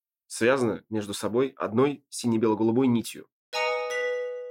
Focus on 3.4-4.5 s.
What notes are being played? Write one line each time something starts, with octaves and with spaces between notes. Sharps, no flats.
B4 D#5 G#5 A#5 D#6 C#7
B4 B6 F7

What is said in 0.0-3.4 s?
связаны между собой одной сине-бело-голубой нитью.